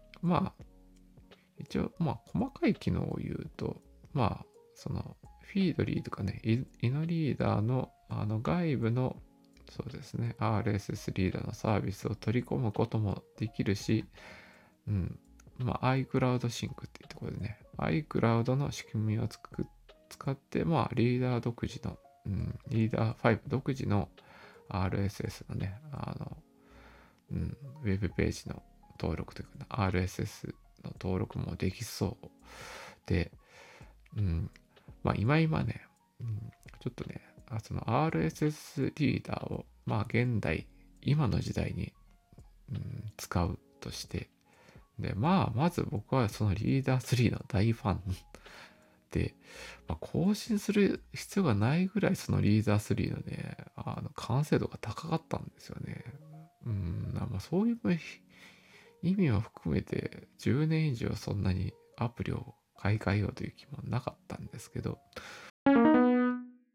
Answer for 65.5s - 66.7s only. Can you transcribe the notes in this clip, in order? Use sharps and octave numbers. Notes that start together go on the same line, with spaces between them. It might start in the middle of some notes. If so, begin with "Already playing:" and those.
C#4
A#3
D#4
B3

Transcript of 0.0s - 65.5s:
まあ、一応、まあ、細かい機能を言うと、まあ、その、フィードリーとかね、イノリーダーの、あの、外部の、そうですね、RSS リーダーのサービスを取り込むこともできるし、うん、まあ、iCloud シンクっていうところでね、iCloud の仕組みを使って、まあ、リーダー独自のうん、リーダー5独自の RSS のね、あの、うん、ウェブページの 登録というか、RSS の登録もできそう で、うん、まあ今今ね、うん、ちょっとね、その RSS リーダーを、まあ現代、今の時代に、うん、使うとして、で、まあまず僕はそのリーダー3の大ファン、まあ、更新する必要がないぐらいそのリーダー3のね、あの完成度が高かったんですよね。うん、まあそういう 意味を含めて10年以上そんなにアプリを買い替えようという気もなかったんですけど、